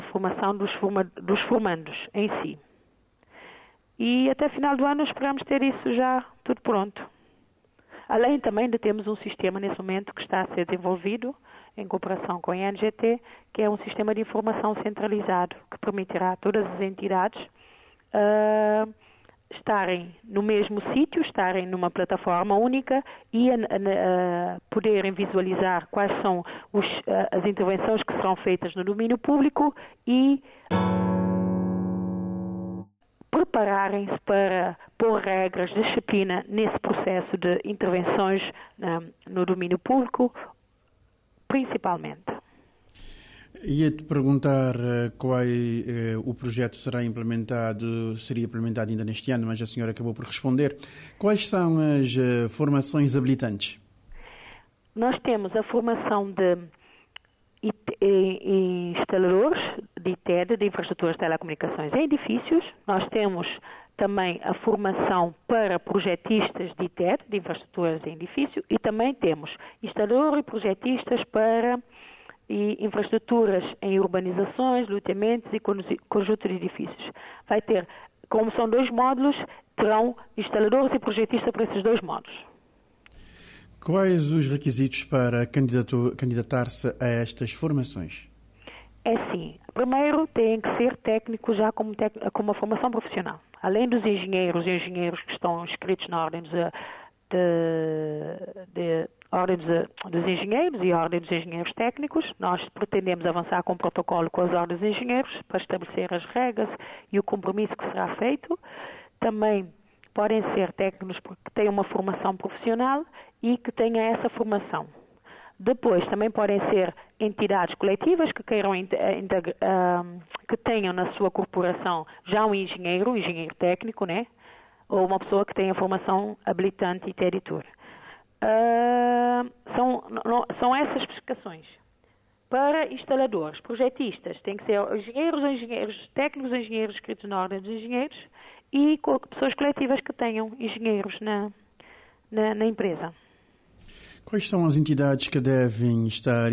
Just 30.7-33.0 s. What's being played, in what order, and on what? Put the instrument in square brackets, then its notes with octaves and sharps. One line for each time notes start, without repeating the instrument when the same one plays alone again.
[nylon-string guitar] F#2 A2 F#3 B4 E5 A5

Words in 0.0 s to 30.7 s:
formação dos, forma, dos formandos em si. E até final do ano esperamos ter isso já tudo pronto. Além também de termos um sistema nesse momento que está a ser desenvolvido em cooperação com a NGT, que é um sistema de informação centralizado que permitirá a todas as entidades uh, estarem no mesmo sítio, estarem numa plataforma única e a poderem visualizar quais são os, as intervenções que serão feitas no domínio público e